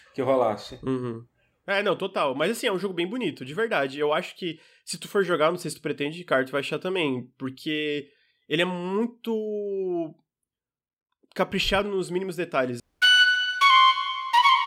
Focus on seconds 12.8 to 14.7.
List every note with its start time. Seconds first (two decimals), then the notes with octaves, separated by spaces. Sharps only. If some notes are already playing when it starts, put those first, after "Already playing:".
13.02 F#6
13.61 C#6
13.70 C6
14.33 A#5
14.38 B5
14.43 C#6
14.49 C6